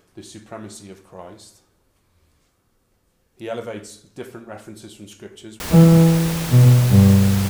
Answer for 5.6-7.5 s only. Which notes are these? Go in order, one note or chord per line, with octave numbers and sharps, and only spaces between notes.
E3
B2
G2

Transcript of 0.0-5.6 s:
the supremacy of Christ. He elevates different references from scriptures.